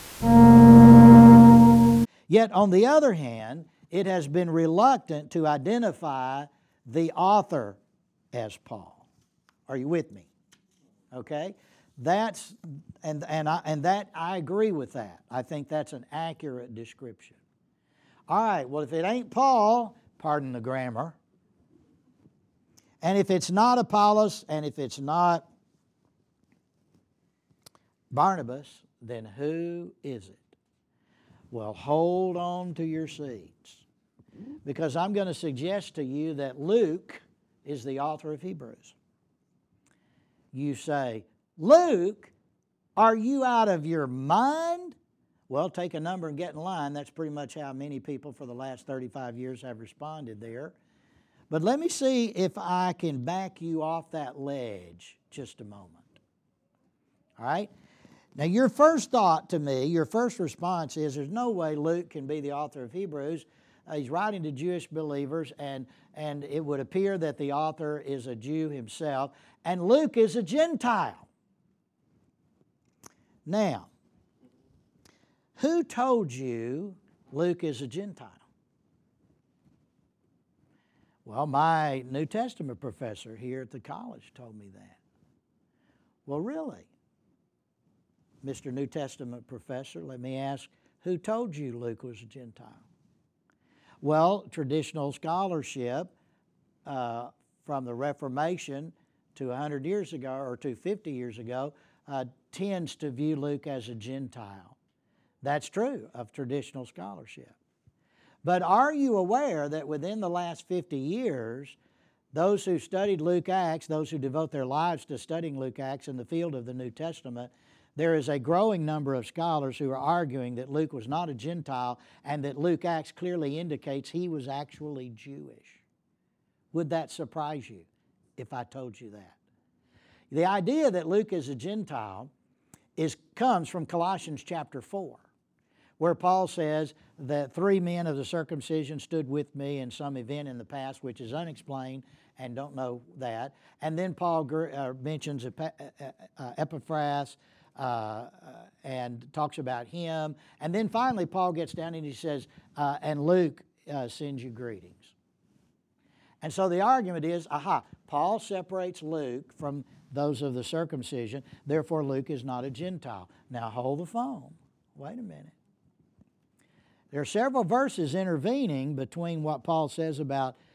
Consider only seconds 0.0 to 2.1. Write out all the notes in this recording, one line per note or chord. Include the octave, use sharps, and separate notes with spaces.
F1 A#3